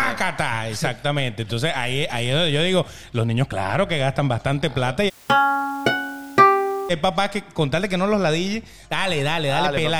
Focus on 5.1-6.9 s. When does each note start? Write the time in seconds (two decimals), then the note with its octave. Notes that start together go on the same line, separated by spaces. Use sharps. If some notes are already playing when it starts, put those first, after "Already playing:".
5.30 C#4
5.86 F#5
6.38 G4